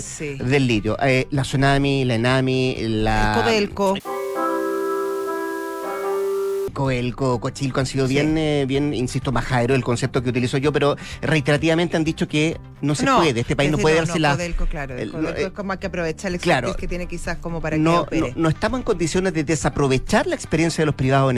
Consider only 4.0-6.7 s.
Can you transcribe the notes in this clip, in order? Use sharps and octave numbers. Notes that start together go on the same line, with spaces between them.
G4 C5 C#5 B5
G3 C4 E4 E6
E4
G3 D#4 C#5 D#5
D4 G4 A#5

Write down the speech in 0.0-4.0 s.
Sí. del litio. Eh, la Tsunami, la Enami, la El Codelco.